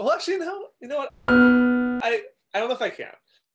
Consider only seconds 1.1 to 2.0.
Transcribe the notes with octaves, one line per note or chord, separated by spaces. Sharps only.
B3 F6